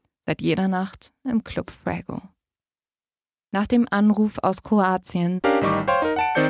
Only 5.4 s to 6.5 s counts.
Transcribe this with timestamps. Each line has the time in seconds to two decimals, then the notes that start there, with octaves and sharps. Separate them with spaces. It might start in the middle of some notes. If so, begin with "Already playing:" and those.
5.44 C#4 D4 G4 A#4 F5
5.61 A1 D#3 G3 D#4 C#6 D6
5.88 C5 C#5 F5 G5 C6
6.02 D#4 A#4
6.16 F#5 A5 D7
6.35 D#3 C4 C5 D5 G6 C#7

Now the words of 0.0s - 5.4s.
Seit jeder Nacht im Club Frago. Nach dem Anruf aus Kroatien